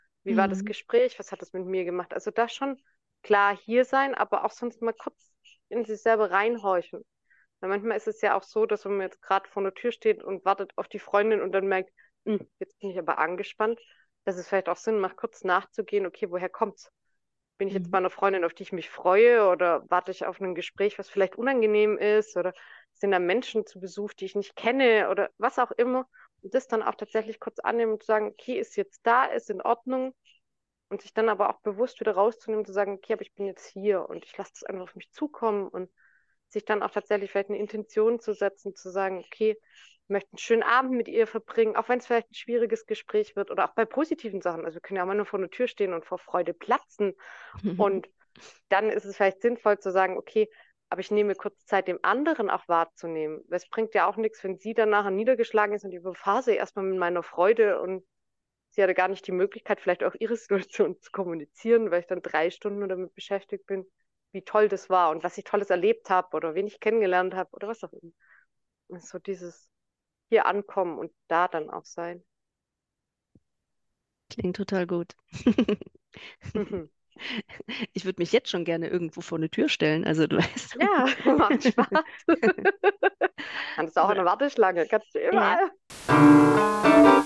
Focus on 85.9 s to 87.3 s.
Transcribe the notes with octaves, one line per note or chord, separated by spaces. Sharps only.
B2 D3 D#3 D4
G#3 G#5
E3 G3 A3 D4 D#4
B3 C#4 F4 G4 A#4 B4